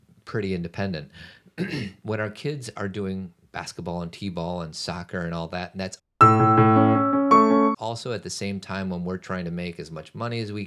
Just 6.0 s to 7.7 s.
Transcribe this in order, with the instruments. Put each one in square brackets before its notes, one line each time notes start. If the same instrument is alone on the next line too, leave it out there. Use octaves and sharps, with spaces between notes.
[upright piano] A2 E6
A2
A2
C#4
C#4
C#4
A3 C#6
C#4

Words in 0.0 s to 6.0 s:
pretty independent. when our kids are doing basketball and t-ball and soccer and all that, and that's